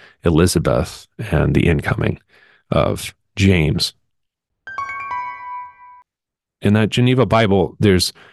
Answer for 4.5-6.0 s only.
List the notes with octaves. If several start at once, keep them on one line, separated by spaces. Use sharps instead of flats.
G6
C#6
C#7
D7
B5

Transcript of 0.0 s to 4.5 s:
Elizabeth and the incoming of James.